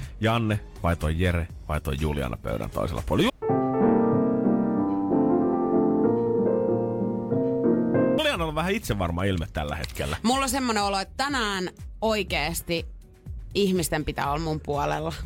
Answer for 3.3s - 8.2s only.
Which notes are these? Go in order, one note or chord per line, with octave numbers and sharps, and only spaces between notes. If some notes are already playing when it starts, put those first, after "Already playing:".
A4
C3 G4
A4
G3 A#3 D#4 G4
C3
G3 A#3 D#4
G2
D3 F3 A3 C4
F4
G2 G4
G4
A4
D3 F3 A3 C4
G4
A4
A#2 A#4
A4
G3 A#3
C5
A#2
G3 A#3
C3 A#4
F3 A#3 D#4
A#4
C3 C5